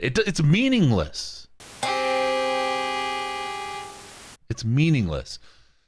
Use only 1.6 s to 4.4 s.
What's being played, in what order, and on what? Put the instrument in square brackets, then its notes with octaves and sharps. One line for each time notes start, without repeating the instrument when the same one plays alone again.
[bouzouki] C4 [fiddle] G4 G#4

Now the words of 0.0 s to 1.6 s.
it. It's meaningless.